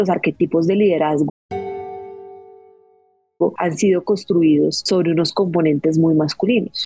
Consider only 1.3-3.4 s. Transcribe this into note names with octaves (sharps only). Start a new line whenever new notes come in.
G4 A4 F#5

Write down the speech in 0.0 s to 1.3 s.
los arquetipos de liderazgo